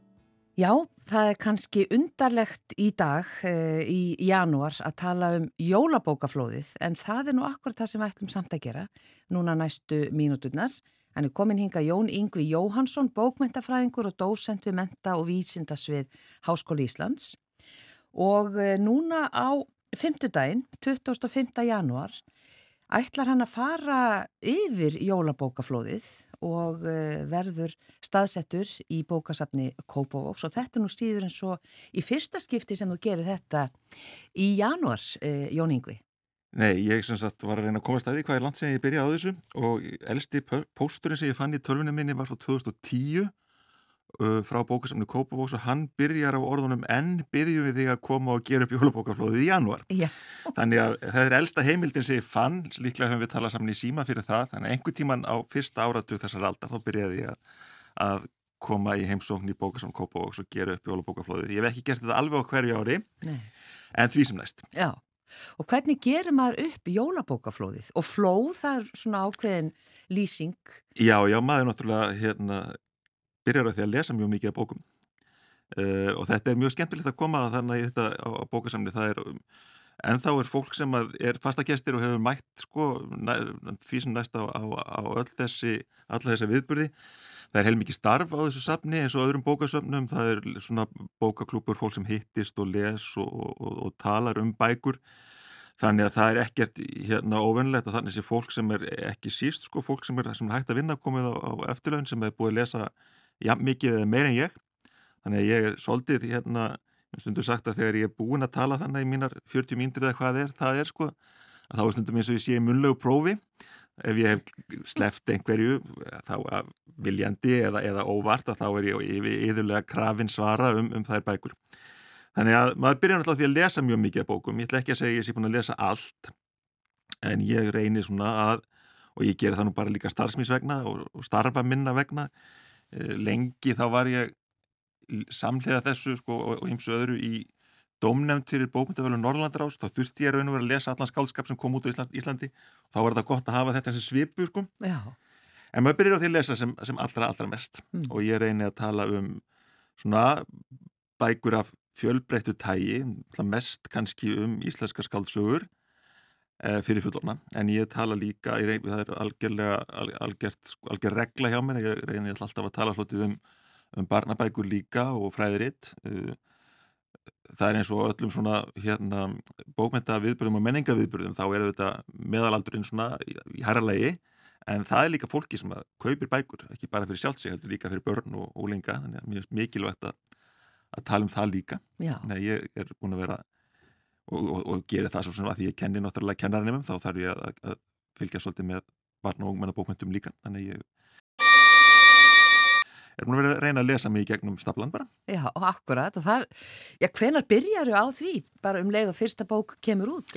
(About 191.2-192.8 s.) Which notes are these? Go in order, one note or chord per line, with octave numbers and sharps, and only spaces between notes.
D6 A#6